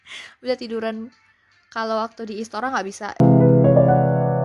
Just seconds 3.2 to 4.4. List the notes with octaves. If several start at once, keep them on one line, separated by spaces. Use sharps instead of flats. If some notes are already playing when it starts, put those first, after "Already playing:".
Already playing: C3 E3 G#3 F5
B4
C#5
D5
F#5